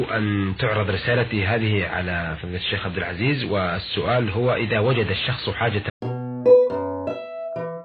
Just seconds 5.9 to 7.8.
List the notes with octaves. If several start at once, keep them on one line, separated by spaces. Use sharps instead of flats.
B2
B4
F#2
E5
E3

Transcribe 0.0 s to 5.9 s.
أن تعرض رسالتي هذه على فضيلة الشيخ عبد العزيز والسؤال هو إذا وجد الشخص حاجة